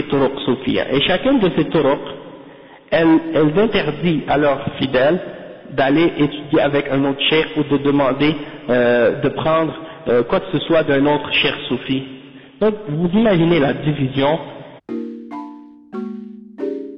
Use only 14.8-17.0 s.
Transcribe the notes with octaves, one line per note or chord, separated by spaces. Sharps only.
A#3 D4 E4 F#4 A#4
D4 F5 A5 B5
G#3 A#3 F#4 C#6
C#4 D#4 F4 G4 G#4 D5